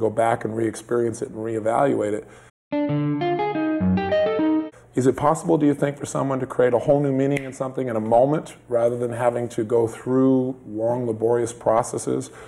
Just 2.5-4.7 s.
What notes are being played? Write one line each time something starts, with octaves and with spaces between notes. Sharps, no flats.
D4
D3
F4
G#4
D#4
F#2
G4
D#5
A4
D#4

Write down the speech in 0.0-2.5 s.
go back and re experience it and reevaluate it.